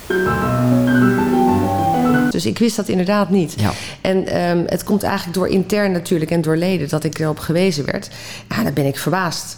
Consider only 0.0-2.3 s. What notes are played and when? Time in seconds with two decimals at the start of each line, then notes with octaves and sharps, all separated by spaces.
0.10 F#3 G6
0.26 D2 E6
0.41 B1 E6
0.57 B2
0.71 C#4
0.87 B2 G6
0.94 F#6
1.01 G3 E6
1.17 E2 A5
1.33 F#3 G5
1.47 G2 A5
1.63 C#4 G5
1.78 E3 G5
1.94 B3 F#5
2.05 E6
2.09 D3 F#6